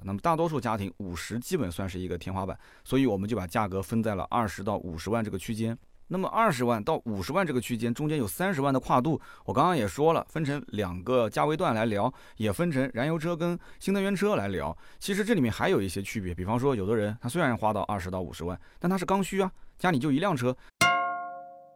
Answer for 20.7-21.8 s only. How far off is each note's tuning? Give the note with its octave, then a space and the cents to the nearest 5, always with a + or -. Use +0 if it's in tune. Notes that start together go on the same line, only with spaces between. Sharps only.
C#5 -45 F5 +15